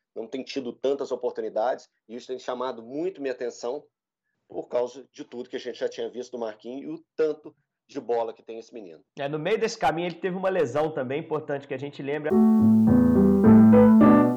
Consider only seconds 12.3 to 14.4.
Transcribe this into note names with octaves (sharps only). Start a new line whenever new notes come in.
A3 F#4
A2
E2
G3
A2 A4
A3 B4
B2 D4